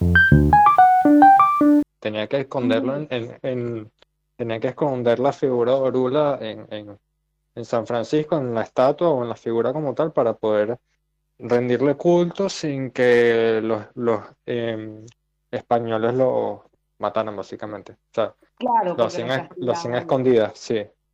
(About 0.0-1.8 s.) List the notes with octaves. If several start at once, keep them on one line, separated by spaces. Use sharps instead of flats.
F2
G6
D2
G#5
D6
F#5
D4
G5
D6
D4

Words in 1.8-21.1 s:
Tenía que esconderlo mm. en, en, tenía que esconder la figura de Orula en, en en San Francisco, en la estatua o en la figura como tal, para poder rendirle culto sin que los, los em, españoles lo mataran, básicamente. O sea, claro, lo hacían, lo hacían escondidas, sí.